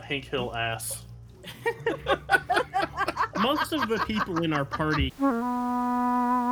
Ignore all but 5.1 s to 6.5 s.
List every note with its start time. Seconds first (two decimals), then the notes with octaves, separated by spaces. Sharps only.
5.19 C#4
5.31 A#3
5.41 B3